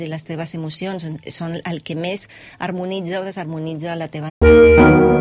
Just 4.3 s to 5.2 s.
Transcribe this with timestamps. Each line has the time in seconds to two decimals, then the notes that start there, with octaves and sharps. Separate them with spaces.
4.42 D#2 A#4
4.77 D#3 F#3 B3